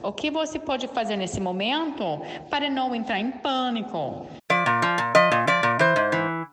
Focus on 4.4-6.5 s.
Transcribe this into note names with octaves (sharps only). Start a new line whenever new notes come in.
F3 D5
A#2
F3
A#2
F3 D#5
A#2
F3 D5
A#2
E3 C5
G#2
E3